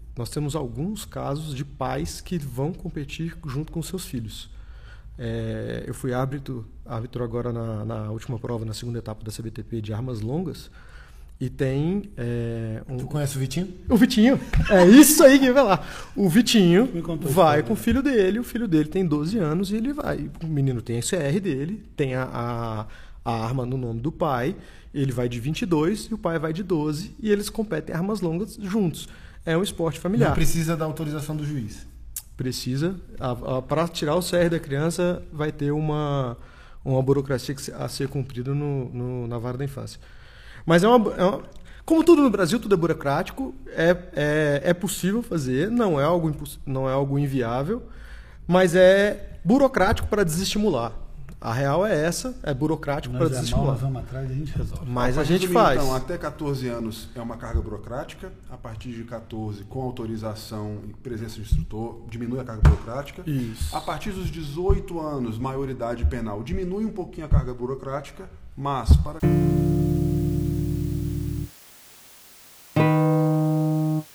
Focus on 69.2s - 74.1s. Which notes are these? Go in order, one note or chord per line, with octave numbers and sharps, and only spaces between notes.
D#1 D3 F3
D#3 B4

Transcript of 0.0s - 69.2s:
nós temos alguns casos de pais que vão competir junto com seus filhos. É, eu fui árbitro, árbitro agora na, na última prova, na segunda etapa da CBTP de armas longas e tem é, um, Tu conhece o Vitinho? o Vitinho. É isso aí que vai lá. O Vitinho vai com o filho dele, o filho dele tem 12 anos e ele vai. O menino tem a CR dele, tem a, a, a arma no nome do pai, ele vai de 22 e o pai vai de 12 e eles competem armas longas juntos. É um esporte familiar. Não precisa da autorização do juiz. Precisa. Para tirar o CR da criança, vai ter uma, uma burocracia a ser cumprida no, no- na vara da infância. Mas é uma, é uma- Como tudo no Brasil, tudo é burocrático, é, é, é possível fazer, não é, algo, não é algo inviável, mas é burocrático para desestimular. A real é essa, é burocrático para Nós é mal, desestimular. nós vamos atrás e a gente resolve. Mas a Mas, gente faz. Então, até 14 anos é uma carga burocrática. A partir de 14, com autorização e presença de instrutor, diminui a carga burocrática. Isso. A partir dos 18 anos, maioridade penal, diminui um pouquinho a carga burocrática, mas para